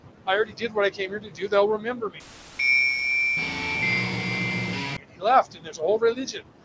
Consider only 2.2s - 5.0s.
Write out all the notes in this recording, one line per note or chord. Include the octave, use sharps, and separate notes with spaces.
C#7 D7
E2 A4
B1 A#2 C7
C#3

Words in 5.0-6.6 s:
And he left, and there's a whole religion.